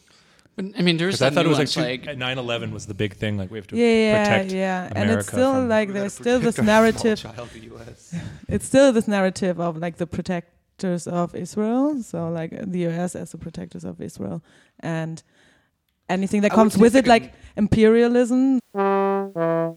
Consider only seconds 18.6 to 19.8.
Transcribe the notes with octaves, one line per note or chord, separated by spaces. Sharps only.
G3
E3